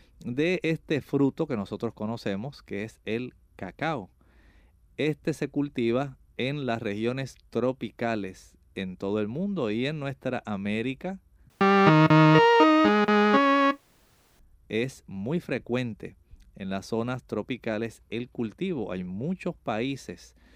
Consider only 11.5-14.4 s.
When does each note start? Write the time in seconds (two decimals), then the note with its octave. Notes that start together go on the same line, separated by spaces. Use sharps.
11.61 G3
11.87 D#3
12.10 D#3
12.35 A#4
12.60 D#4
12.85 G#3
13.08 G#3
13.34 C#4